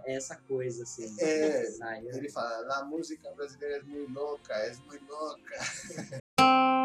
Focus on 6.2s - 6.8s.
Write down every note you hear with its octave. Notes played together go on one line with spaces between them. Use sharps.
C4